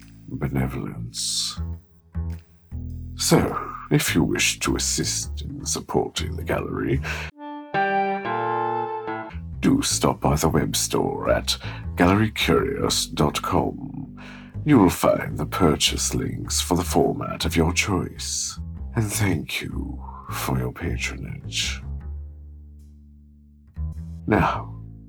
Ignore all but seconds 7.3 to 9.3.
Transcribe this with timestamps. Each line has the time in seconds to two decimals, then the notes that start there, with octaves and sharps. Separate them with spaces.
7.34 D4
7.74 G3 G5
8.25 A#2 A4
9.07 A2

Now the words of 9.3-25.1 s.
do stop by the web store at gallerycurious.com. You will find the purchase links for the format of your choice. And thank you for your patronage. Now,